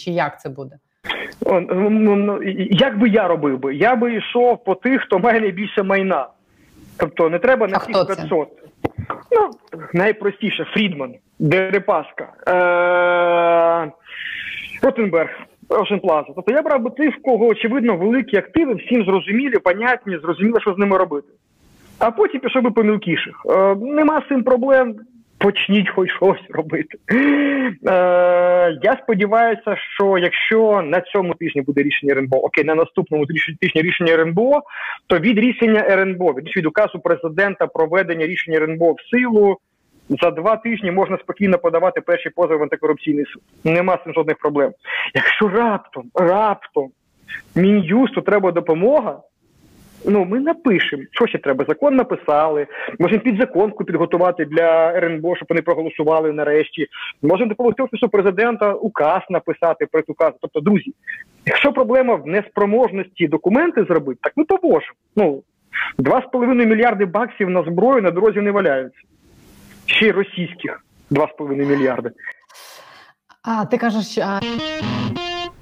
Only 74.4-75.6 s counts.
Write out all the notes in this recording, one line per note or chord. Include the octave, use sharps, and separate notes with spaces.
A#3
D#4
G#2 B2
F4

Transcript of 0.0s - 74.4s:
Чи як це буде? Ну, ну, як би я робив би? Я би йшов по тих, хто має найбільше майна. Тобто не треба на всіх 500. Ну, найпростіше Фрідман, Дерипаска, е- Ротенберг, Ошенплаза. Тобто я брав би тих, в кого, очевидно, великі активи, всім зрозумілі, понятні, зрозуміло, що з ними робити. А потім пішов би по мілкіших. Е, Нема з цим проблем почніть хоч щось робити. Е, Я сподіваюся, що якщо на цьому тижні буде рішення РНБО, окей, на наступному тижні рішення РНБО, то від рішення РНБО, від, від указу президента проведення рішення РНБО в силу. За два тижні можна спокійно подавати перші позови в антикорупційний суд. Нема з цим жодних проблем. Якщо раптом, раптом мін'юсту треба допомога, Ну ми напишемо, що ще треба. Закон написали. Можемо підзаконку підготувати для РНБО, щоб вони проголосували нарешті. Можемо допомогти офісу президента указ написати про указ. Тобто, друзі, якщо проблема в неспроможності документи зробити, так ми поможемо. Ну два з половиною мільярди баксів на зброю на дорозі не валяються. Ще й російських два з половиною мільярди. А ти кажеш,